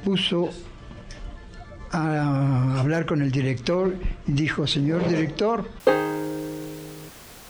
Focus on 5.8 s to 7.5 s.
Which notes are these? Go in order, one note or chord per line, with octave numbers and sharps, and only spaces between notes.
D#3 G#4 C5